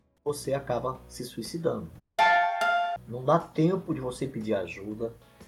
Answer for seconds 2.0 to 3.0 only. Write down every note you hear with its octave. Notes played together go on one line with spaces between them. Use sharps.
F5 G5 A5 C#6
F5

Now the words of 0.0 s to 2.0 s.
você acaba se suicidando.